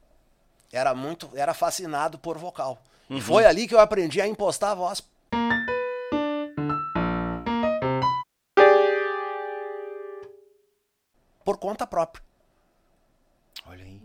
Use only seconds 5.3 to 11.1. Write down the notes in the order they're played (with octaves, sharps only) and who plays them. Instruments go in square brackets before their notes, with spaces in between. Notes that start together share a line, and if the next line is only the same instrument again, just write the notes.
[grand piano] A#3
A6
B4
D4
D3
E6
A#1
A#3
D#5
C3
B5
[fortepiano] G4 G#4 D5